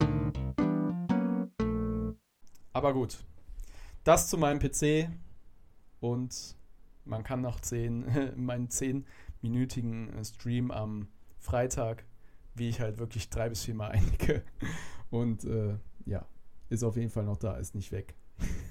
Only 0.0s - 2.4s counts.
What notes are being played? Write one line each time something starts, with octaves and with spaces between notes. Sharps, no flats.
C2 A2 D3 D#3
C2
E3 G3 B3 D4
F3
F#3 A#3 B3 C#4
A#1 A3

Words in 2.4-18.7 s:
Aber gut, das zu meinem PC und man kann noch sehen, meinen 10-minütigen Stream am Freitag, wie ich halt wirklich drei bis vier Mal einige. Und äh, ja, ist auf jeden Fall noch da, ist nicht weg.